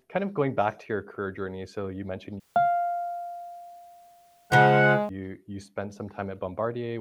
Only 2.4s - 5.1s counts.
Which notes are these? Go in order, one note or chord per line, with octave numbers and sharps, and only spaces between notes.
F5
C#3 F3 G#3 F#5